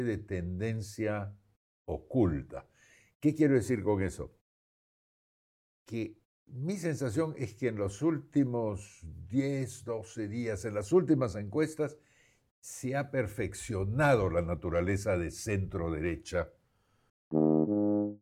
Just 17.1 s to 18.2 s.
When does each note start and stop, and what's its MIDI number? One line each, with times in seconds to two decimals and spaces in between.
17.33 17.65 39
17.67 18.10 44